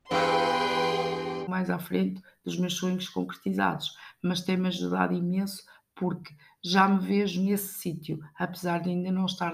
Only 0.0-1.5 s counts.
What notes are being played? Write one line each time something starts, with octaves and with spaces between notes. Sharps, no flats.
E2 G2 G#4 B4 G5 C6